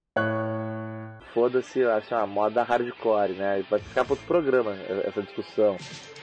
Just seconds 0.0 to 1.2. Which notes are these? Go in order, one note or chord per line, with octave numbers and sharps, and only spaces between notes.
A2 C#5 F#6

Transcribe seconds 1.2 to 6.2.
foda-se, assim, uma moda hardcore, né? E vai ficar para outro programa essa discussão.